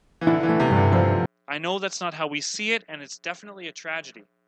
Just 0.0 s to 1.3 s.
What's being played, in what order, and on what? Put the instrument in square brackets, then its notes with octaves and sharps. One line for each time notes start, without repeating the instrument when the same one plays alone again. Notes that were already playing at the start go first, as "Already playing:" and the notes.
[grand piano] E3
[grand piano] D3 [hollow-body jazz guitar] E4
[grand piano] E3
[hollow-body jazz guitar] A3
[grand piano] C3
[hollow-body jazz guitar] G2 [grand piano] E3
[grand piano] D3
[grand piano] D3 [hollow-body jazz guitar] F3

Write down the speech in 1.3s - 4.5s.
I know that's not how we see it, and it's definitely a tragedy.